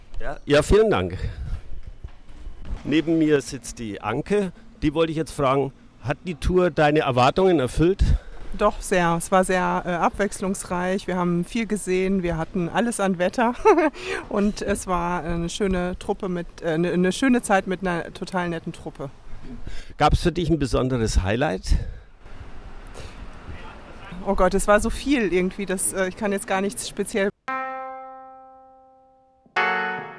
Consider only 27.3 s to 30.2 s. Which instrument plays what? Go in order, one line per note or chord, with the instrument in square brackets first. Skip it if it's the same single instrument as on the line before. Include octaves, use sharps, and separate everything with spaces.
[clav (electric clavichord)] C4
F#3 A#3 F#4 G#4 A4